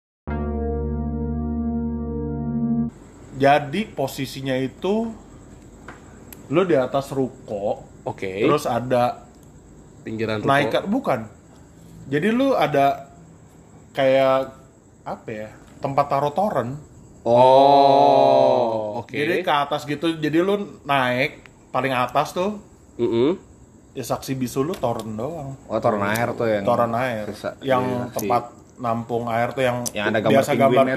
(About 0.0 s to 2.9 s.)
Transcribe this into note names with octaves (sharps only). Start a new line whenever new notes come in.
D2 A#3